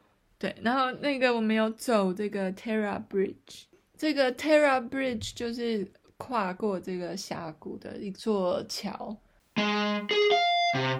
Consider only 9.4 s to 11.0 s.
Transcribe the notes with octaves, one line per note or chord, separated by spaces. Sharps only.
G#3
G#4
F5
C3